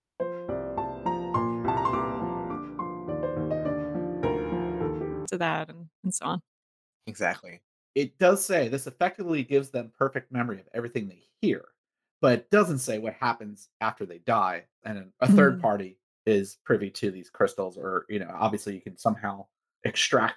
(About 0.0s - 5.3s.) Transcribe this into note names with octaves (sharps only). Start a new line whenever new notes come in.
F3 C5
C2 D5
C2 A5
F3 A#5
A#2 C6
C2 A5
A#5
C6
C2 D6
F3
D3 D6
F3 C6
D#2 D5
C5
D#2
D#5
D3 D5
F3
D2 A#4
F3
D#2 A4
G4
D3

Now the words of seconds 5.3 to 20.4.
to that, and, and so on. Exactly. It does say this effectively gives them perfect memory of everything they hear, but it doesn't say what happens after they die. And a third mm-hmm. party is privy to these crystals, or, you know, obviously you can somehow extract